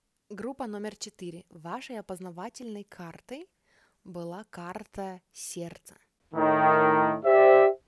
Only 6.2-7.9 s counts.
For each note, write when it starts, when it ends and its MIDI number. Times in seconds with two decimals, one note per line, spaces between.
6.34 7.15 45
6.34 7.15 51
7.25 7.67 67
7.25 7.67 72
7.25 7.67 74
7.25 7.67 76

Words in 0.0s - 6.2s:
Группа номер 4. Вашей опознавательной картой была карта сердца.